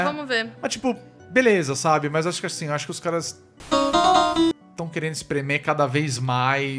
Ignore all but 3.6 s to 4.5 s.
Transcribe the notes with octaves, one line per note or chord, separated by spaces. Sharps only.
C#4 D#4
D#4 F4
F#4
D#4 F4
E4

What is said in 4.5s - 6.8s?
estão querendo espremer cada vez mais.